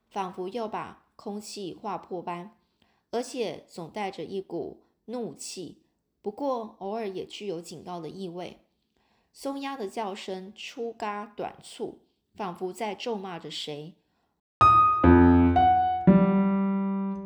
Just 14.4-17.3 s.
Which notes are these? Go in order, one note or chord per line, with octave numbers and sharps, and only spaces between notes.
D#6
F2
F#5
G3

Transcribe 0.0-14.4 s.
仿佛要把空气划破般，而且总带着一股怒气。不过偶尔也具有警告的意味。松鸦的叫声粗嘎短促，仿佛在咒骂着谁。